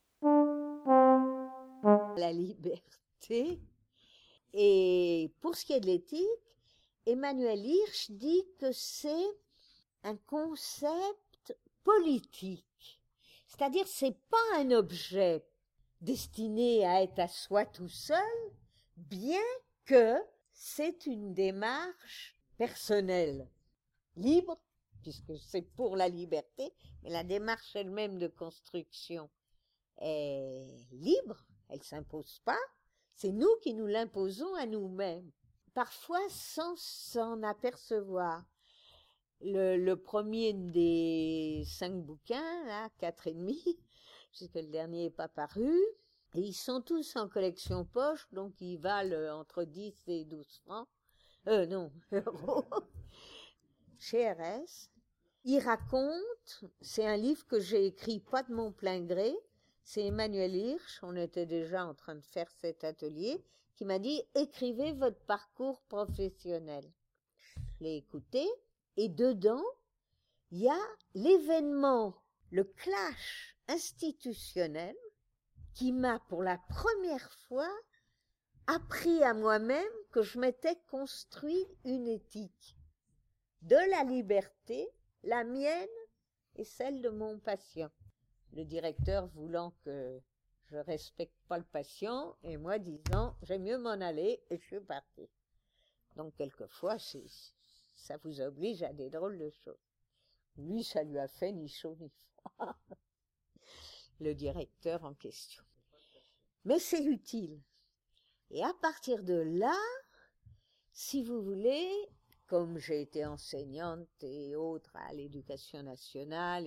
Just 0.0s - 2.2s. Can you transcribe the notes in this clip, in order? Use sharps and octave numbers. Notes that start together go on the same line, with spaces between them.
D4
C4
G#3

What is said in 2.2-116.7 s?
la liberté. Et pour ce qui est de l'éthique, Emmanuel Hirsch dit que c'est un concept politique. C'est-à-dire, c'est pas un objet destiné à être à soi tout seul, bien que c'est une démarche personnelle, libre, puisque c'est pour la liberté, mais la démarche elle-même de construction est libre, elle s'impose pas, c'est nous qui nous l'imposons à nous-mêmes, parfois sans s'en apercevoir le, premier des cinq bouquins, là, quatre et demi, puisque le dernier n'est pas paru. Et ils sont tous en collection poche, donc ils valent entre 10 et 12 francs. Euh, non, euros. Chez RS. Il raconte, c'est un livre que j'ai écrit pas de mon plein gré, c'est Emmanuel Hirsch, on était déjà en train de faire cet atelier, qui m'a dit écrivez votre parcours professionnel. Je l'ai écouté, et dedans, il y a l'événement, le clash institutionnel qui m'a pour la première fois appris à moi-même que je m'étais construit une éthique de la liberté, la mienne et celle de mon patient. Le directeur voulant que je respecte pas le patient et moi disant j'aime mieux m'en aller et je suis parti. Donc quelquefois ça vous oblige à des drôles de choses. Lui, ça lui a fait ni chaud ni froid. Le directeur en question. Mais c'est utile. Et à partir de là, si vous voulez, comme j'ai été enseignante et autre à l'éducation nationale